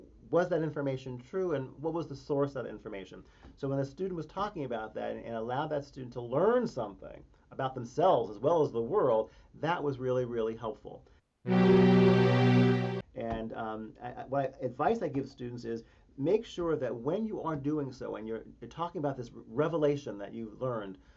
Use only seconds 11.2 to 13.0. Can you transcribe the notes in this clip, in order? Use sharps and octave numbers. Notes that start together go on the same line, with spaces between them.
B2 F#3 G4